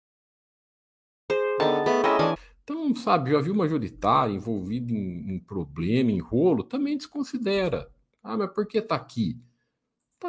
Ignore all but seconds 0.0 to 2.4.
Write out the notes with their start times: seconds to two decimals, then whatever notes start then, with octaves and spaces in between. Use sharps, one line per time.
1.30 G#4 C5
1.60 D3 D#3 B3 A5
1.86 A3 B3 G#4
2.04 C3 C#4 E4 D#5 F5
2.19 E3 D4 G#5